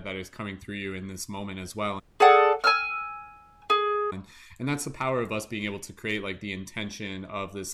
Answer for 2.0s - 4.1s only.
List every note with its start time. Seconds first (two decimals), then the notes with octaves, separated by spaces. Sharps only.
2.20 G#4 A4 D5 F#5
2.64 G#5 E6 F6
3.70 G#4